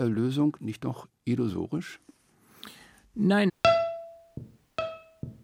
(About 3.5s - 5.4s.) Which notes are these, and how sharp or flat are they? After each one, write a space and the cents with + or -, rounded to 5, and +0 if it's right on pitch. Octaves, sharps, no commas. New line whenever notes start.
E5 +25
E5 -30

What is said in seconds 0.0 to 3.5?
Erlösung nicht doch illusorisch? Nein,